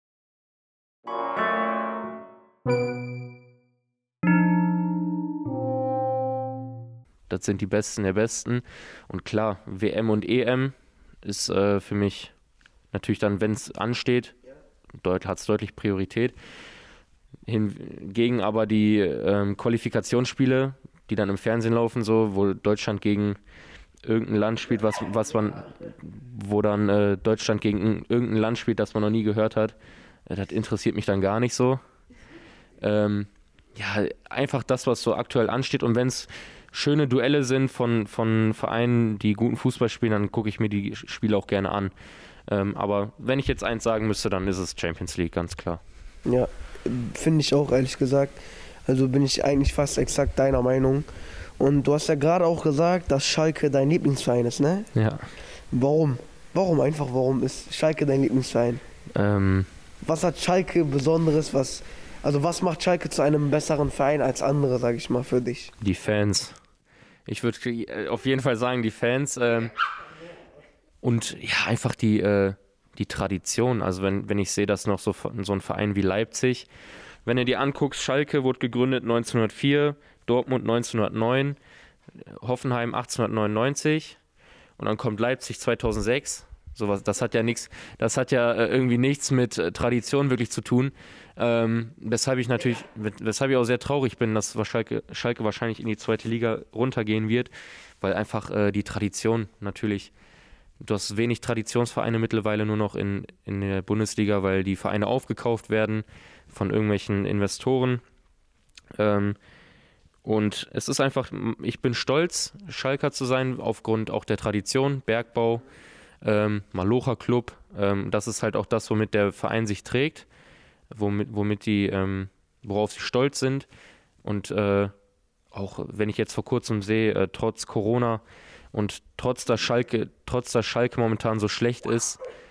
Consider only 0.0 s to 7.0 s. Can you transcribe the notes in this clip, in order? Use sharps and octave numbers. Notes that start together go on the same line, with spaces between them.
F#2 A#2 G#5 B5 C#6
F#3 A3 D#5 E5 C#6
B2 B3 D7
F3 D4 D#4
A#2 C4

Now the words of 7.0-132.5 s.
das sind die Besten der Besten. Und klar, WM und EM ist äh, für mich natürlich dann, wenn es ansteht, deut hat es deutlich Priorität. Hingegen aber die ähm, Qualifikationsspiele, die dann im Fernsehen laufen, so, wo Deutschland gegen irgendein Land spielt, was, was man, wo dann äh, Deutschland gegen irgendein Land spielt, das man noch nie gehört hat, äh, das interessiert mich dann gar nicht so. Ähm, ja, einfach das, was so aktuell ansteht. Und wenn es schöne Duelle sind von, von Vereinen, die guten Fußball spielen, dann gucke ich mir die Spiele auch gerne an. Ähm, aber wenn ich jetzt eins sagen müsste, dann ist es Champions League, ganz klar. Ja, finde ich auch, ehrlich gesagt. Also bin ich eigentlich fast exakt deiner Meinung. Und du hast ja gerade auch gesagt, dass Schalke dein Lieblingsverein ist, ne? Ja. Warum? Warum einfach, warum ist Schalke dein Lieblingsverein? Ähm, Was hat Schalke Besonderes, was, also was macht Schalke zu einem besseren Verein als andere, sag ich mal, für dich? die Fans. Ich würde äh, auf jeden Fall sagen, die Fans. Ähm, und ja, einfach die, äh, die Tradition. Also wenn, wenn ich sehe, dass noch so, so ein Verein wie Leipzig, wenn du dir anguckst, Schalke wurde gegründet 1904, Dortmund 1909, Hoffenheim 1899 und dann kommt Leipzig 2006. Sowas, das hat ja nichts, das hat ja äh, irgendwie nichts mit äh, Tradition wirklich zu tun. Ähm, weshalb ich natürlich, weshalb ich auch sehr traurig bin, dass Schalke, Schalke wahrscheinlich in die zweite Liga runtergehen wird, weil einfach äh, die Tradition natürlich, du hast wenig Traditionsvereine mittlerweile nur noch in, in der Bundesliga, weil die Vereine aufgekauft werden von irgendwelchen Investoren. Ähm, und es ist einfach, ich bin stolz, Schalker zu sein, aufgrund auch der Tradition, Bergbau, ähm, Malocha Club. Ähm, das ist halt auch das, womit der Verein sich trägt, womit, womit die, ähm, worauf sie stolz sind. Und äh, auch wenn ich jetzt vor kurzem sehe, äh, trotz Corona und trotz dass Schalke, trotz dass Schalke momentan so schlecht ist,